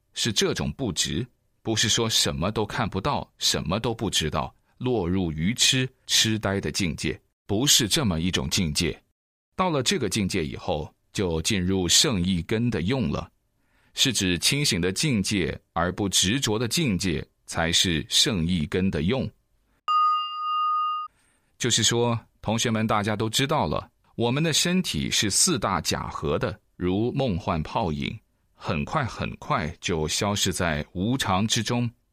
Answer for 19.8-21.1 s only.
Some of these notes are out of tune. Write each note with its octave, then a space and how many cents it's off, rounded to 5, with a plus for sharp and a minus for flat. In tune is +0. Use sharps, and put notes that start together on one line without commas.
D#6 -15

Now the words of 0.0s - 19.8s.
是这种不值。不是说什么都看不到，什么都不知道，落入愚痴、痴呆的境界，不是这么一种境界。到了这个境界以后，就进入圣意根的用了，是指清醒的境界而不执着的境界，才是圣意根的用。